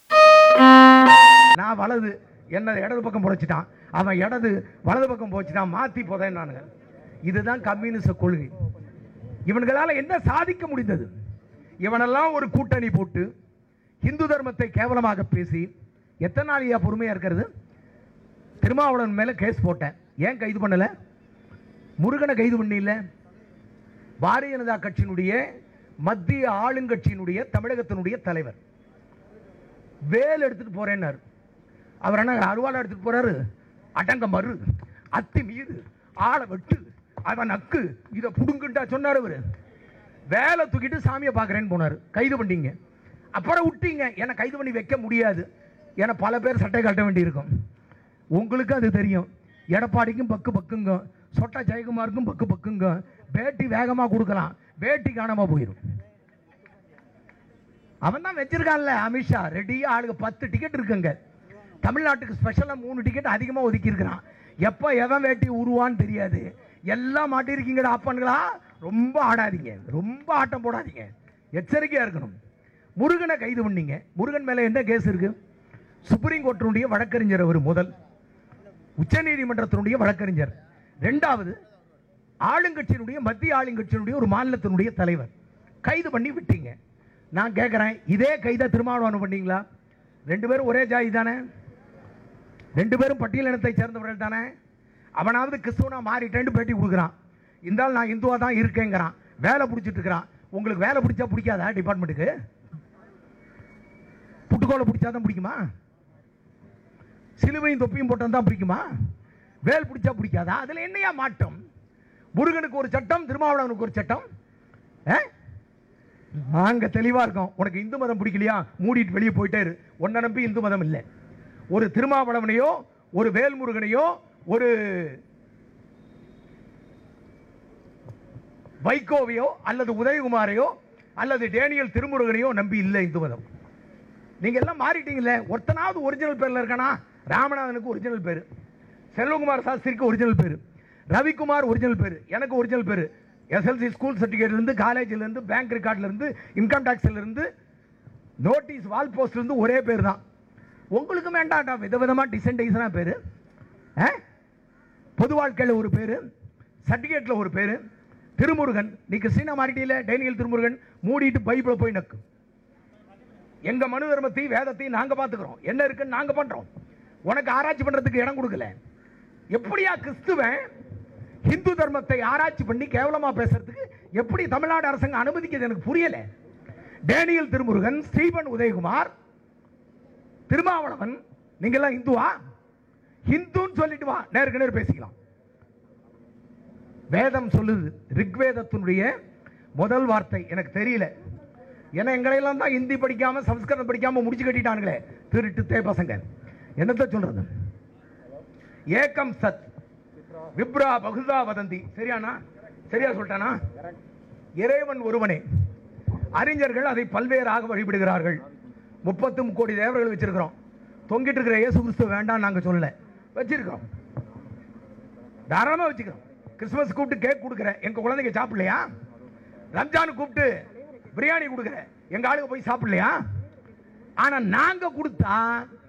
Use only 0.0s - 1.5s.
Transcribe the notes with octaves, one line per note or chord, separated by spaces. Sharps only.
D#5
C4
A#5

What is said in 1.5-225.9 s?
நான் வலது. என்ன இடது பக்கம் புதைச்சிட்டான் அவன் இடது வலது பக்கம் போச்சுட்டான் மாத்தி புதையினானுங்க இதுதான் கம்யூனிஸ்ட் கொள்கை. இவன்களால என்ன சாதிக்க முடிந்தது? இவனெல்லாம் ஒரு கூட்டணி போட்டு இந்து தர்மத்தை கேவலமாக பேசி எத்தனை நாளையா பொறுமையா இருக்கிறது? திருமாவளவன் மேல கேஸ் போட்டேன். ஏன் கைது பண்ணல? முருகனை கைது பண்ணல பாரதிய ஜனதா கட்சியினுடைய மத்திய ஆளுங்கட்சியினுடைய தமிழகத்தினுடைய தலைவர். வேல் எடுத்துட்டு போறேன்னாரு. அவர் என்ன அருவாளை எடுத்துட்டு போறாரு. அடங்க மறு. அத்தி மீது ஆளை வெட்டு. அவன் நக்கு. இதை புடுங்குண்டா சொன்னார் அவர். வேலை தூக்கிட்டு சாமியை பார்க்குறேன்னு போனார். கைது பண்ணிங்க. அப்புறம் விட்டீங்க. என்னை கைது பண்ணி வைக்க முடியாது. ஏன்னா பல பேர் சட்டை கட்ட வேண்டியிருக்கும். உங்களுக்கும் அது தெரியும். எடப்பாடிக்கும் பக்கு பக்குங்க. சொட்டா ஜெயக்குமாருக்கும் பக்கு பக்குங்க. பேட்டி வேகமாக கொடுக்கலாம். பேட்டி காணாமல் போயிடும் அவன் தான் வச்சிருக்கான்ல அமித்ஷா. ரெடியாக ஆளுங்க பத்து டிக்கெட் இருக்குங்க. தமிழ்நாட்டுக்கு ஸ்பெஷலாக மூணு டிக்கெட் அதிகமாக ஒதுக்கியிருக்கிறான் எப்போ எவன் வேட்டி உருவான்னு தெரியாது. எல்லாம் மாட்டிருக்கீங்கடா ஆப்பான்களா ரொம்ப ஆடாதீங்க. ரொம்ப ஆட்டம் போடாதீங்க. எச்சரிக்கையாக இருக்கணும். முருகனை கைது பண்ணீங்க. முருகன் மேலே என்ன கேஸ் இருக்குது சுப்ரீம் கோர்ட்டினுடைய வழக்கறிஞர் அவர் முதல். உச்சநீதிமன்றத்தினுடைய வழக்கறிஞர். ரெண்டாவது ஆளுங்கட்சியினுடைய மத்திய ஆளுங்கட்சியினுடைய ஒரு மாநிலத்தினுடைய தலைவர். கைது பண்ணி விட்டீங்க. நான் கேட்குறேன் இதே கைதை திருமாவளவன் பண்ணீங்களா? ரெண்டு பேரும் ஒரே ஜாதி தானே? ரெண்டு பேரும் பட்டியலினத்தை சேர்ந்தவர்கள் தானே? அவனாவது கிறிஸ்துவனா மாறிட்டேன்னு பேட்டி கொடுக்குறான். இருந்தாலும் நான் இந்துவாக தான் இருக்கேங்கிறான். வேலை பிடிச்சிட்டு இருக்கிறான். உங்களுக்கு வேலை பிடிச்சா பிடிக்காதா டிபார்ட்மெண்ட்டுக்கு? புட்டுக்கோலை பிடிச்சா தான் பிடிக்குமா? சிலுவையும் தொப்பியும் போட்டால் தான் பிடிக்குமா? வேல் பிடிச்சா பிடிக்காதா? அதில் என்னையா மாட்டம் முருகனுக்கு ஒரு சட்டம் திருமாவளவனுக்கு ஒரு சட்டம். ஆ? தெளிவாக இருக்கோம். உனக்கு இந்து மதம் பிடிக்கலையா? மூடிட்டு வெளியே போயிட்டே இரு. உன்னை நம்பி இந்து மதம் இல்லை. ஒரு திருமாவளவனையோ ஒரு வேல்முருகனையோ ஒரு வைகோவையோ அல்லது உதயகுமாரையோ அல்லது டேனியல் திருமுருகனையோ நம்பி இல்லை இந்து மதம். நீங்க எல்லாம் மாறிட்டீங்கல்ல ஒருத்தனாவது ஒரிஜினல் பேர்ல இருக்கானா? ராமநாதனுக்கு ஒரிஜினல் பேர். செல்வகுமார் சாஸ்திரிக்கு ஒரிஜினல் பேர். ரவிக்குமார் ஒரிஜினல் பேர். எனக்கு ஒரிஜினல் பேர். எஸ்எல்சி ஸ்கூல் சர்டிஃபிகேட்ல இருந்து காலேஜ்ல இருந்து பேங்க் ரெக்கார்ட்ல இருந்து இன்கம் டேக்ஸ்லேருந்து நோட்டீஸ் வால் போஸ்ட்ல இருந்து ஒரே பேர் தான் உங்களுக்கு வேண்டாம்டா விதவிதமாக டிசைன் பேர். ஆ? பொது வாழ்க்கையில் ஒரு பேர் சர்டிஃபிகேட்டில் ஒரு பேர். திருமுருகன் நீ கிறிஸ்டினா மாறிட்டியில் டேனியல் திருமுருகன் மூடிட்டு பைபிளை போய் நக்கு. எங்கள் மனு தர்மத்தையும் வேதத்தையும் நாங்கள் பார்த்துக்குறோம் என்ன இருக்குன்னு நாங்கள் பண்ணுறோம் உனக்கு ஆராய்ச்சி பண்ணுறதுக்கு இடம் கொடுக்கல. எப்படியா கிறிஸ்துவன் ஹிந்து தர்மத்தை ஆராய்ச்சி பண்ணி கேவலமாக பேசுறதுக்கு எப்படி தமிழ்நாடு அரசாங்கம் அனுமதிக்கிறது எனக்கு புரியலை. டேனியல் திருமுருகன் ஸ்டீபன் உதயகுமார் திருமாவளவன் நீங்க எல்லாம் இந்துவா? ஹிந்துன்னு சொல்லிட்டு வா. நேருக்கு நேர் பேசிக்கலாம். வேதம் சொல்லுது. ரிக்வேதத்தினுடைய முதல் வார்த்தை. எனக்கு தெரியல. ஏன்னா எங்களையெல்லாம் தான் ஹிந்தி படிக்காம சம்ஸ்கிருதம் படிக்காம முடிச்சு கட்டிட்டானுங்களே. திருட்டு தே பசங்க. என்னத்த சொல்றது? ஏகம் சத். விப்ரா பகுதா வதந்தி. சரியானா சரியா சொல்லிட்டானா? இறைவன் ஒருவனே. அறிஞர்கள் அதை பல்வேறாக வழிபடுகிறார்கள். முப்பத்தும் கோடி தேவர்கள் வச்சிருக்கிறோம். தொங்கிட்டு இருக்கிற இயேசு கிறிஸ்து வேண்டாம் நாங்க சொல்லல. வச்சிருக்கிறோம். தாராளமா வச்சுக்கிறோம். கிறிஸ்துமஸ் கூப்பிட்டு கேக் கொடுக்குறேன். எங்க குழந்தைங்க சாப்பிடலையா? ரம்ஜான் கூப்பிட்டு பிரியாணி கொடுக்குறேன். எங்க ஆளுங்க போய் சாப்பிடலையா? ஆனா நாங்க கொடுத்தா